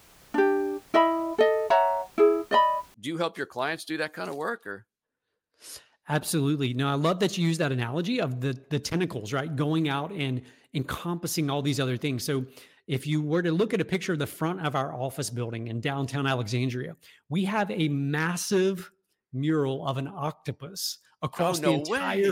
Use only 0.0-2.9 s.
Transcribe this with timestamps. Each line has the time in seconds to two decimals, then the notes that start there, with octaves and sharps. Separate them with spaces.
0.34 D4 G4
0.94 E4 D#5 E5 B5
1.38 A4 D#5
1.70 C#5 E5 F#5 A#5
2.18 E4 G#4
2.51 D5 D#5 B5